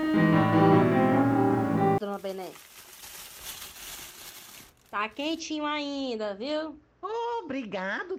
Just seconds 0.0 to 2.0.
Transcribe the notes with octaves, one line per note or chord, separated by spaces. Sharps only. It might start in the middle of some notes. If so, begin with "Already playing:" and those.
Already playing: D#4
E3 G#3
A2 D4
E3 G3 D#4
B2 E4
G#3 C4
A#2 C#4
G3 D#4
A2 G#4
C#4
D4
E3 G#3
G4